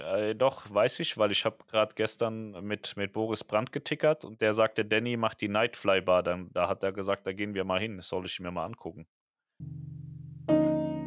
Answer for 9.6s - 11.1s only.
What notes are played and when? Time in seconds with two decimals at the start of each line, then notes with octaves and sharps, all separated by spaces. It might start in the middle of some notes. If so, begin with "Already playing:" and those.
Already playing: F2 C3 D#3
10.48 D#2 D3 F3 A#3 C#4 D#4